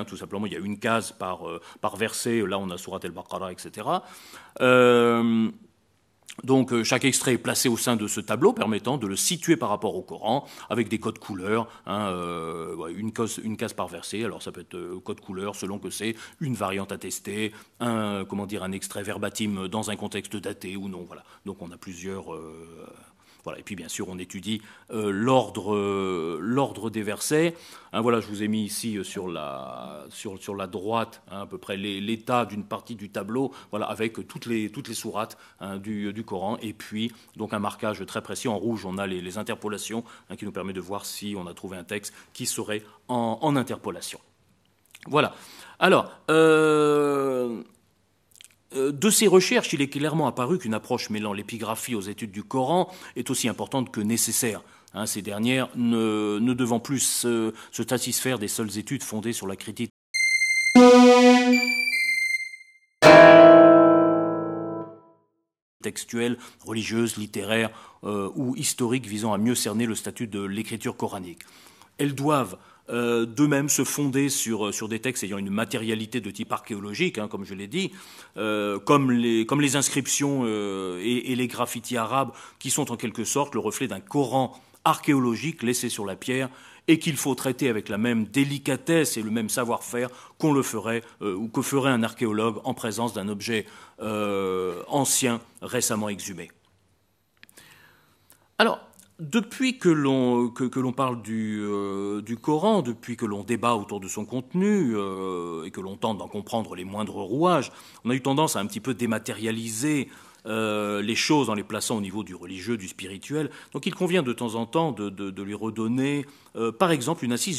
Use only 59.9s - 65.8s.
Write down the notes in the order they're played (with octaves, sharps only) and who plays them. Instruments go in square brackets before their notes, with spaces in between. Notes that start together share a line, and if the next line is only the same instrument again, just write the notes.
[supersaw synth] C7
B3
D7
C7
[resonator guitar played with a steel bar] A2 D#3 E3 G#3 C4 E4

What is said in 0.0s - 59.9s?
tout simplement, il y a une case par, par verset, là on a Surat el-Baqarah, etc. Donc euh, chaque extrait est placé au sein de ce tableau permettant de le situer par rapport au Coran avec des codes couleurs, hein, euh, une, case, par verset. Alors ça peut être euh, code couleur selon que c'est une variante attestée, un comment dire un extrait verbatim dans un contexte daté ou non. Voilà. Donc on a plusieurs et puis bien sûr, on étudie euh, euh, l'ordre, des versets. Hein, voilà, je vous ai mis ici euh, sur la, droite hein, à peu près l'état d'une partie du tableau, voilà, avec toutes les, sourates hein, du, du, Coran. Et puis, donc un marquage très précis. En rouge, on a les, interpolations qui nous permet de voir si on a trouvé un texte qui serait en, en interpolation. Voilà. Alors, euh, de ces recherches, il est clairement apparu qu'une approche mêlant l'épigraphie aux études du Coran est aussi importante que nécessaire. Hein, ces dernières ne, devant plus se, satisfaire des seules études fondées sur la critique